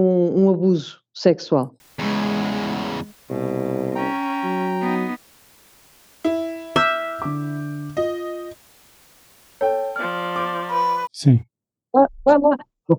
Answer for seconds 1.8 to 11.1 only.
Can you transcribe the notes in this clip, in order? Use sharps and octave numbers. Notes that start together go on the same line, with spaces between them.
E2 C#3 G#3
C2 B2
C#4 G5 A#5
F#3
B3 D#4
E4
E5 D6 F6 G6
D3 D6
F4 D#5
A4 C#5 G5
F3 D5 F6
D6
B4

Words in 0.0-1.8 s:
um, um abuso sexual.